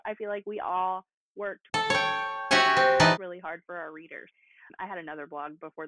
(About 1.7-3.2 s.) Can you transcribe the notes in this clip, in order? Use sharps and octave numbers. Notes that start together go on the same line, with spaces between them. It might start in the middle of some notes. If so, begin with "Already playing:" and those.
A4
C#5 G5
F#4 G4 C#5 E5 F#5 G#5
C4
E3 D#4 B4 D5 D#5 A5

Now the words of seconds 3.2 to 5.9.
really hard for our readers I had another blog before